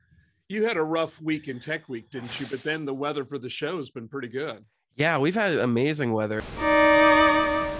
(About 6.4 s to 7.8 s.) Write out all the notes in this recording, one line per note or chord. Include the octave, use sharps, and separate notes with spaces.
D#4 D5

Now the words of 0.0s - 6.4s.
You had a rough week in Tech Week, didn't you? But then the weather for the show has been pretty good. yeah, we've had amazing weather.